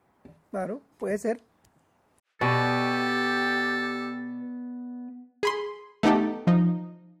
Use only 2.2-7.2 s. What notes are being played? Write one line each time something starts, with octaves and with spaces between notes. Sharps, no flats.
B2 B3 G4 A4 D5 D#5
G#4 B5 C6
A3 B3 D#4 G4 A4
F3 D#4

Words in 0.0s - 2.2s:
Claro, puede ser.